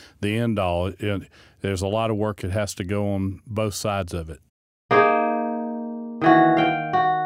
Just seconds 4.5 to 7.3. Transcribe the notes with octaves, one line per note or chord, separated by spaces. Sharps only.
A#3 D#4 G#4 C5
D#3 E3 F#4
F5 G5
F#4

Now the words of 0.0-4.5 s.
the end all. It, there's a lot of work that has to go on both sides of it.